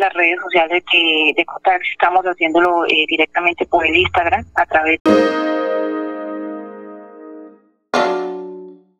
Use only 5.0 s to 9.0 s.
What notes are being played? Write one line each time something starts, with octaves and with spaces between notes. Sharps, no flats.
G#3 A#3 C4 D#4
F#3 D4 F4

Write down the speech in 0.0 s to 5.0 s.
las redes sociales de, de Cotaxi estamos haciéndolo eh, directamente por el Instagram a través